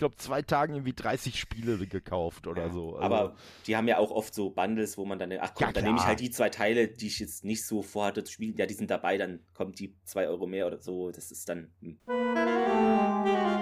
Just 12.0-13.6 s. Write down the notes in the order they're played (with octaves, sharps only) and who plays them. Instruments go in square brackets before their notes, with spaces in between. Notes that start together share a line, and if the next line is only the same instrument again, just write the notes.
[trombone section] A#3 [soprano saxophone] B4
[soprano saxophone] E4
F4
F#4
[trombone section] A3 [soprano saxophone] G4
[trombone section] G#3
[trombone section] G#3 [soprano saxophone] G4
[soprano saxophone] F#4
F4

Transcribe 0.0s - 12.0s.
glaube, zwei Tagen irgendwie 30 Spiele gekauft oder ja, so. Also, aber die haben ja auch oft so Bundles, wo man dann, ach komm, dann nehme ich halt die zwei Teile, die ich jetzt nicht so vorhatte zu spielen, ja, die sind dabei, dann kommt die zwei Euro mehr oder so. Das ist dann hm,